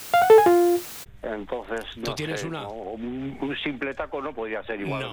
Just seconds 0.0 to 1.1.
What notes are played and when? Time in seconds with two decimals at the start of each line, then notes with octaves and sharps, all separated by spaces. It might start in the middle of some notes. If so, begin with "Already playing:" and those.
0.14 F5
0.22 F#5
0.30 A4
0.38 G#5
0.46 F4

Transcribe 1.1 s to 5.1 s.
entonces, no ¿Tú tienes sé, una? no, un, un simple taco no podría ser igual No.